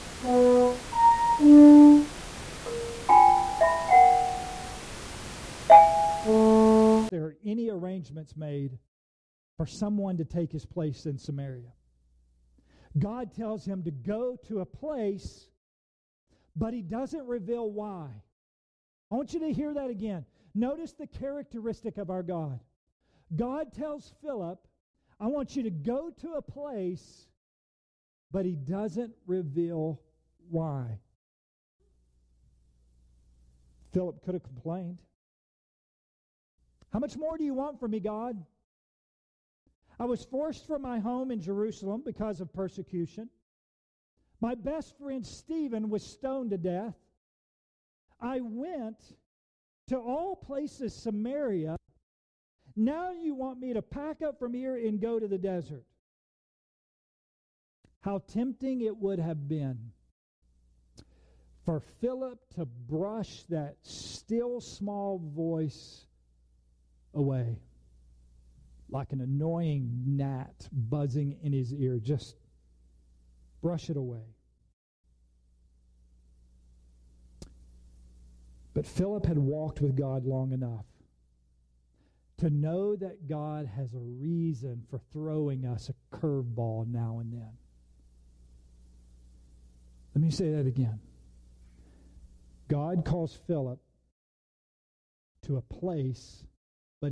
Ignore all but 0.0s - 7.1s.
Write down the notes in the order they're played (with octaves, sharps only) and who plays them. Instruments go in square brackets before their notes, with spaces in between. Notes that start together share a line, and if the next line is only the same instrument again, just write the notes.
[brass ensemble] B3
A#5
D4
[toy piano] A#4
F4 G5 G#5 B5
E5 B5
A#4 F#5 G5
E5 G#5
[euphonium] A3